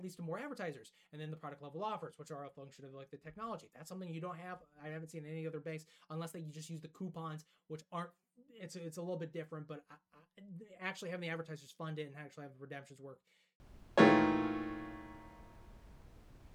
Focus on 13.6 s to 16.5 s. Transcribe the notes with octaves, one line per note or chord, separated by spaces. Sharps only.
A#2 D#3 E3 A3 F4 C#5